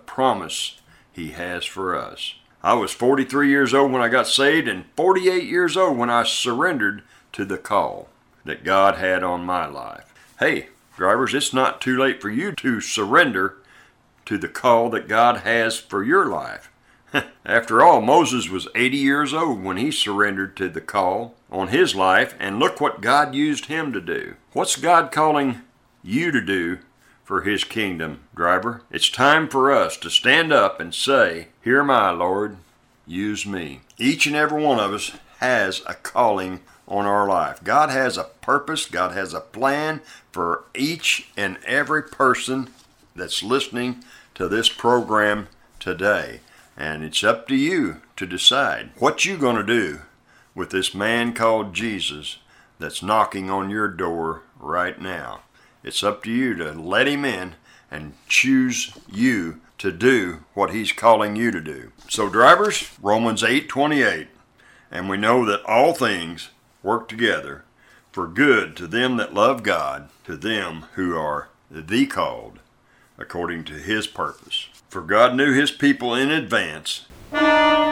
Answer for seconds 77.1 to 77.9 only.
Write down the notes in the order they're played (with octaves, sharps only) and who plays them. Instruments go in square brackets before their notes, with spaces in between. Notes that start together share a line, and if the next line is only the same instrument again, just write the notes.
[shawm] D4 [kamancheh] D#4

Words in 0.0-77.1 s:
promise He has for us. I was 43 years old when I got saved and 48 years old when I surrendered to the call that God had on my life. Hey, drivers, it's not too late for you to surrender to the call that God has for your life. After all, Moses was 80 years old when he surrendered to the call on his life, and look what God used him to do. What's God calling you to do for his kingdom, driver? It's time for us to stand up and say, Here am I, Lord, use me. Each and every one of us has a calling on our life. God has a purpose, God has a plan for each and every person that's listening to this program today. And it's up to you to decide what you're going to do with this man called Jesus that's knocking on your door right now. It's up to you to let him in and choose you to do what he's calling you to do. So drivers, Romans 8:28, and we know that all things work together for good to them that love God, to them who are the called according to his purpose. For God knew his people in advance,